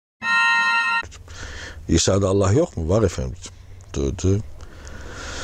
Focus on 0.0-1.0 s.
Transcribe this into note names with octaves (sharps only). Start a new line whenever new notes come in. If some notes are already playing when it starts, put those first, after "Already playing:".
A#5 C6 E6 F6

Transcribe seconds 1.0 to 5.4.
dedim. İsa'da Allah yok mu? Var efendim dedim. Durdu.